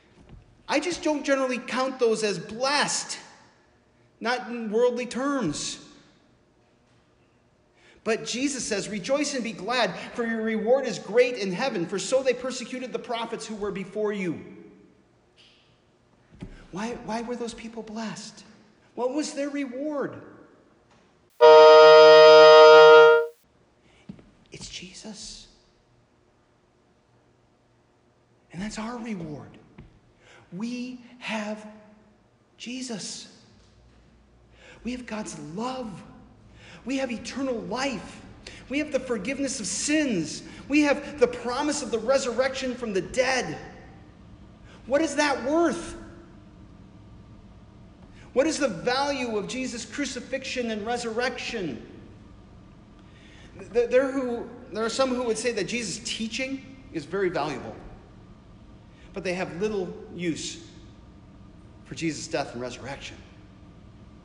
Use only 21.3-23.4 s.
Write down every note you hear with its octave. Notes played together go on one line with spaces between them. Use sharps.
A#4 D#5